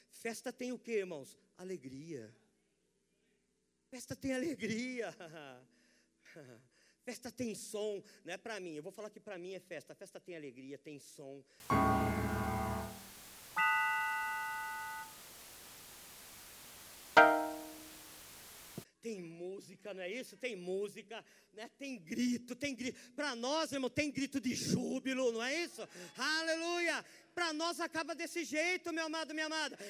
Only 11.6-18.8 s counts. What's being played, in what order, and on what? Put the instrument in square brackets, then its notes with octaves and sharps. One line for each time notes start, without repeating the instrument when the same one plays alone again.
[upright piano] D#1 C#2 A2 C#6
[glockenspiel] A5 D#6 F#6 B6 E7 F7
[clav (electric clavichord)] D#4 A#4 E5 F5 G5